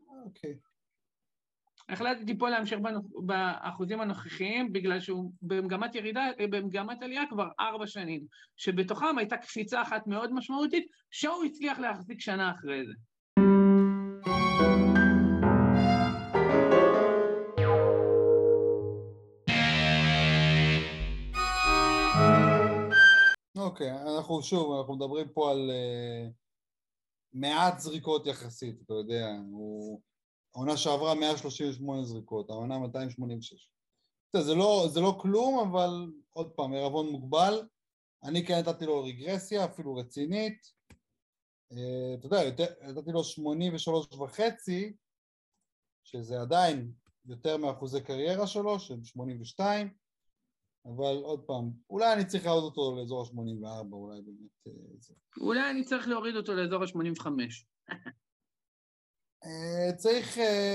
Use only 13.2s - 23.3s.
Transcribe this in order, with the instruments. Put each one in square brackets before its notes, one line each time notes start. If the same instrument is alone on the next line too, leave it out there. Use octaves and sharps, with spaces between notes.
[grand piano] G3
[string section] D2 G5 C#6 [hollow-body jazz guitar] F#3
[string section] E2 [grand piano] G3 E4 [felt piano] B4
[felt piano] G6
[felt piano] B1 [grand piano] G#2 G3 D#4
[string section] F5
[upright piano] E1 G4 A#4 B6
A2 G#3 C#4
F3 G#3 G4 C5 C#5
G#3 A3
[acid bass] G#2 [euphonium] A#4
[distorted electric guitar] D#2 A#3
[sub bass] G1
[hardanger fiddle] F#4 D#6
[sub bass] D#1 [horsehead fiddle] D#4 G4
[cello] G#2 A3 [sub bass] D#3 [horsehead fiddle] G#3 E5
[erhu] G6